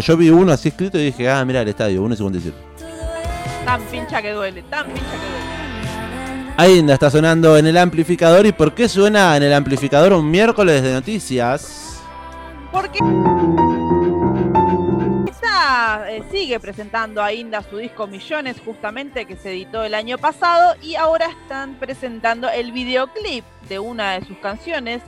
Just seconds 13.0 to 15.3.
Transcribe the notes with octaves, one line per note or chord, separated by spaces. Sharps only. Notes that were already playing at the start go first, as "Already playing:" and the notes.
Already playing: C2 E3 A#5
F#3
F2 A5
E3
E2 A#5
E3
F2
F3
C2
F3
F#2 A5
F3
C2
G3